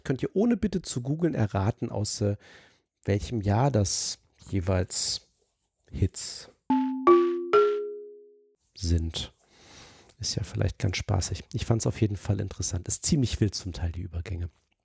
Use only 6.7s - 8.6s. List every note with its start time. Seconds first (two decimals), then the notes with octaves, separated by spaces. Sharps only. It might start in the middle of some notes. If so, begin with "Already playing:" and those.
Already playing: C4
7.07 F4
7.53 G#4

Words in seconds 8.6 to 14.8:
sind. Ist ja vielleicht ganz spaßig. Ich fand es auf jeden Fall interessant. Ist ziemlich wild zum Teil die Übergänge.